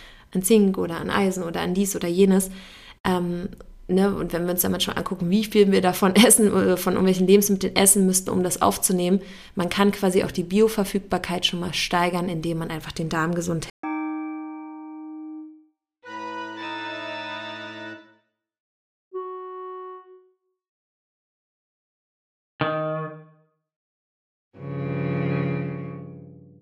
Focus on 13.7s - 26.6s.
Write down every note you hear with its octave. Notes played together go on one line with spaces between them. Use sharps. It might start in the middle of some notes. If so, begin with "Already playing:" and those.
D#4 G5 D6
A2 B4 A#5 B5 F#6
D#4 E4 E6 A6
F#4
D#3
G2 C#3 F3